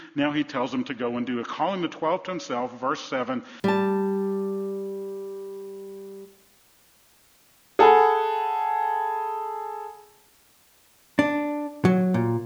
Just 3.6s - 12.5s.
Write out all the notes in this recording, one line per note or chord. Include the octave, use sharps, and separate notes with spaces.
G3 A5
G#4 A4 F#5 G#5 B5
D4
F#3
A#2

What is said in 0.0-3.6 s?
Now he tells them to go and do it. Calling the twelve to himself, verse 7,